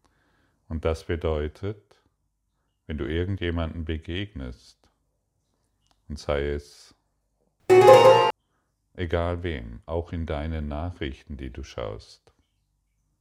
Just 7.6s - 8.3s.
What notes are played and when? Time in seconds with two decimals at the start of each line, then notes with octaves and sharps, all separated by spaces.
7.70 A#2 F#4
7.81 G#4
7.87 A#2 C5
7.93 A#4
8.05 F3 A#4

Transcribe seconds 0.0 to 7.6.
Und das bedeutet, wenn du irgendjemanden begegnest, und sei es